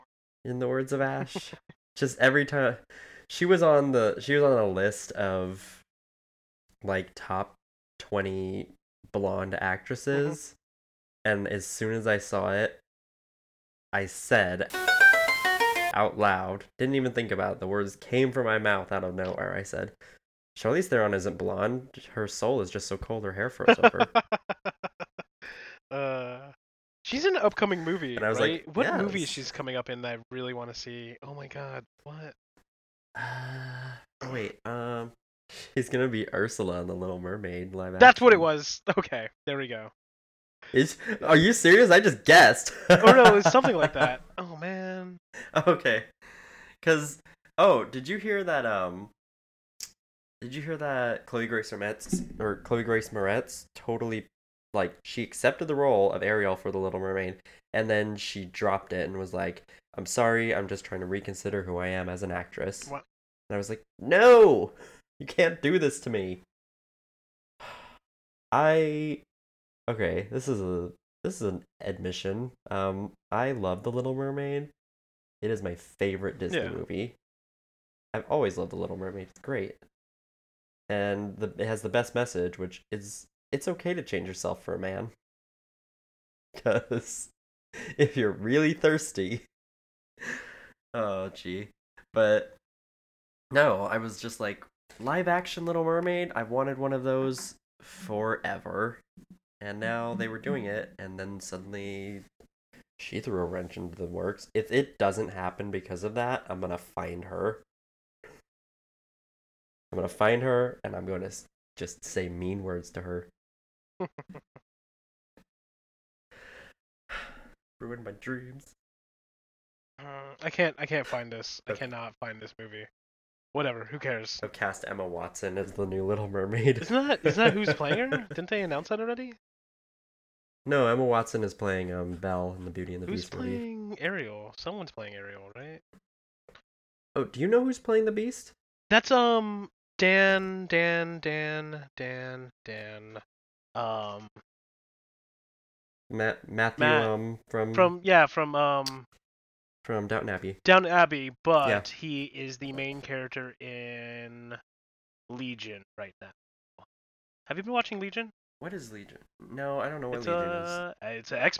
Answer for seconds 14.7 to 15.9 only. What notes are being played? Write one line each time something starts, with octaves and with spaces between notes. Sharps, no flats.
F#4
F#5
G5
E5
C6
F#4
A#4
F4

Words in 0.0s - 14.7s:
in the words of Ash, just every time she was on the she was on a list of like top 20 blonde actresses and as soon as I saw it I said